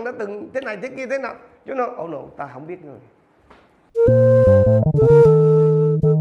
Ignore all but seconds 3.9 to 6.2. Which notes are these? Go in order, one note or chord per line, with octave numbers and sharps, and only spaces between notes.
A#4
A#2 C5
G2
A2
D#3
D3
A4
C3
D3 A#4
D#3 A4
D#3 A4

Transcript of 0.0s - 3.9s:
đã từng thế này thế kia thế nào. Chúa nói ồ no, ta không biết ngươi.